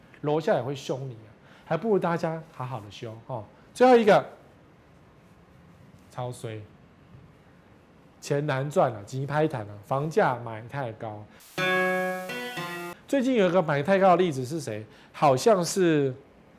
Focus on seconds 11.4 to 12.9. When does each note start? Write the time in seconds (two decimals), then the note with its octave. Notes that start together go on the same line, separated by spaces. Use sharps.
11.58 F#3
12.29 B3
12.57 F3